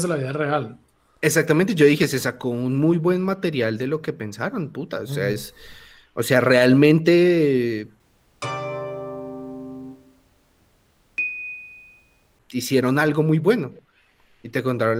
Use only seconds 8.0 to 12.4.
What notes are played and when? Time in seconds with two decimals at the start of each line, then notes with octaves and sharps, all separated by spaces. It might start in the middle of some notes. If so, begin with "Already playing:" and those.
8.42 E2 C3 D#3 D5
11.18 D#7